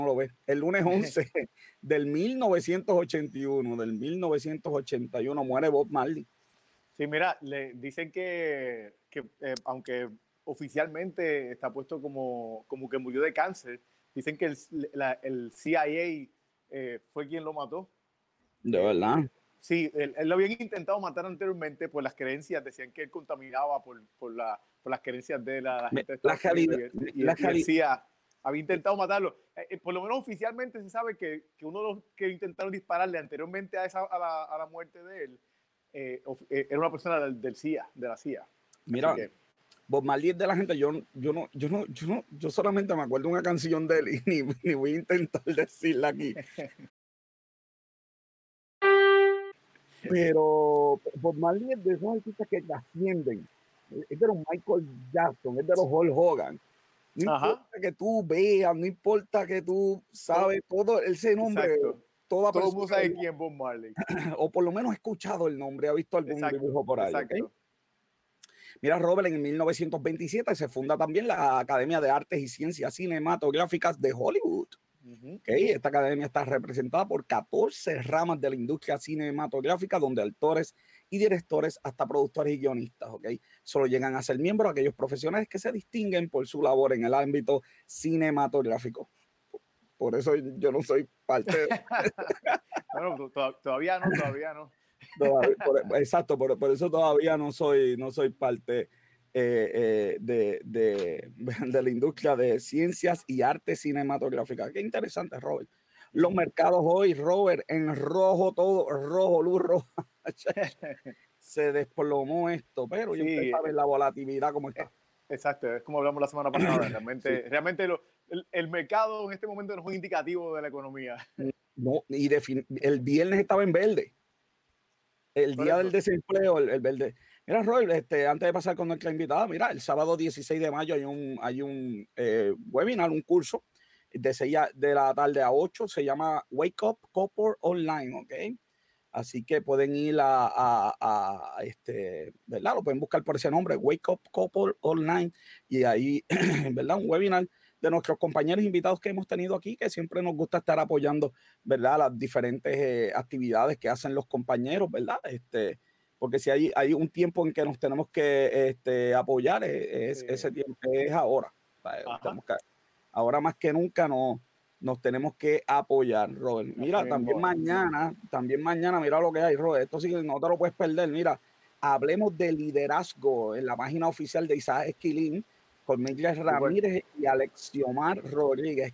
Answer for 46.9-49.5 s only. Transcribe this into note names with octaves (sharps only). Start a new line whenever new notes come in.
G4